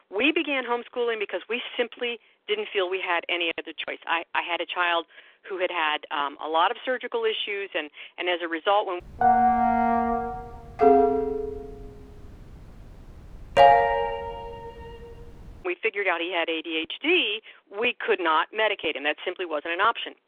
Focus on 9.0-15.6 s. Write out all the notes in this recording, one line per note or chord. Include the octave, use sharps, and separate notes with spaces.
A#3 F#5
C4 G#4 A4 F5 F#5
A#4 C#5 F5 G#5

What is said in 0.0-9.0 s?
We began homeschooling because we simply didn't feel we had any other choice. I I had a child who had had um, a lot of surgical issues, and and as a result, when